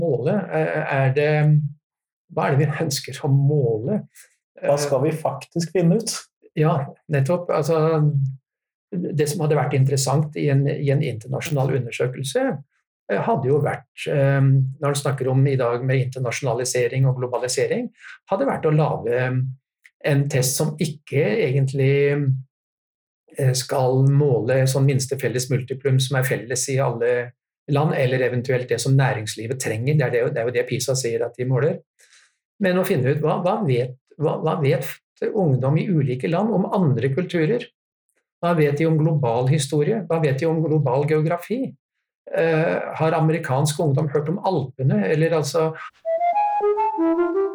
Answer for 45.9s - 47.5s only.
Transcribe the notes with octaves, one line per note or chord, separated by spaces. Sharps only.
E5
F5
G#5
G#4
A5
E4
F4
G4